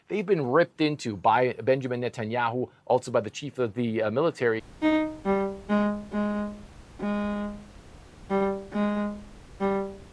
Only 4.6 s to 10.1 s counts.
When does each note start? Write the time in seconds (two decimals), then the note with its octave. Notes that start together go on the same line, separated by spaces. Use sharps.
4.82 D#4
5.25 G3
5.69 G#3
6.12 G#3
7.00 G#3
8.30 G3
8.73 G#3
9.61 G3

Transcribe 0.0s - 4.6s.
They've been ripped into by Benjamin Netanyahu, also by the chief of the uh, military